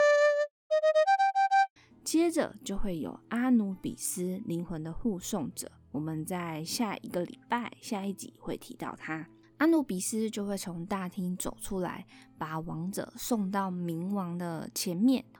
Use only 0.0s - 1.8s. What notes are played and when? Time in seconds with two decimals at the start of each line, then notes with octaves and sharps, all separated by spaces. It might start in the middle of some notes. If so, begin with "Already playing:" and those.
Already playing: D5
0.71 D#5
0.82 D#5
0.94 D#5
1.06 G5
1.18 G5
1.35 G5
1.51 G5